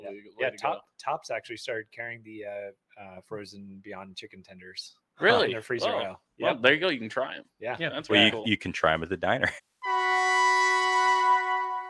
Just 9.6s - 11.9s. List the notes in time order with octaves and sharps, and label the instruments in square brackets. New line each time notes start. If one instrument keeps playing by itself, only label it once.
[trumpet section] F#4 B5